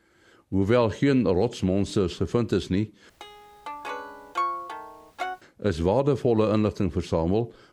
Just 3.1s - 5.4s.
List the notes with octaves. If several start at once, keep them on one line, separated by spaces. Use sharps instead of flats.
G#4
D4
G#3 C#4 D4 B4
F3 C#6
D#3 A3
C#4 F#4 F5 F#5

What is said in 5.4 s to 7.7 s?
is waardevolle inligting versamel